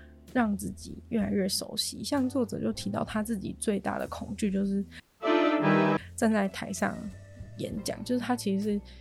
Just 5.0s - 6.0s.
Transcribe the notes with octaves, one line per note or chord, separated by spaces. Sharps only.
D4 D#4 F4 A4 D5 E5
D#3 G3 G4 B4 E5 G#5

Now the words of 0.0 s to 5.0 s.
让自己越来越熟悉。像作者就提到他自己最大的恐惧就是